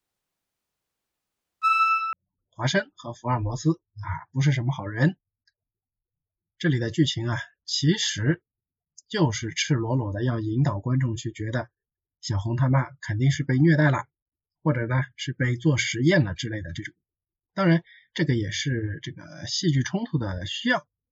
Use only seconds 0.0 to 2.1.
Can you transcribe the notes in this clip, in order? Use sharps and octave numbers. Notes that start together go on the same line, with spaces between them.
E6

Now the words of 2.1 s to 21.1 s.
华生和福尔摩斯啊不是什么好人。这里的剧情啊，其实就是赤裸裸的要引导观众去觉得。小红他妈肯定是被虐待了，或者呢是被做实验了之类的这种。当然，这个也是这个戏剧冲突的需要，